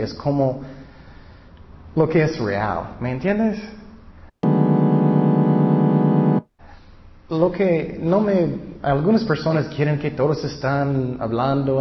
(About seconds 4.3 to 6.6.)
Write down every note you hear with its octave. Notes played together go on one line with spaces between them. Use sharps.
D3 D#3 F#3 G#3 A3 B3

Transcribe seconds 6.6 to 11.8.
Lo que no me... Algunas personas quieren que todos están hablando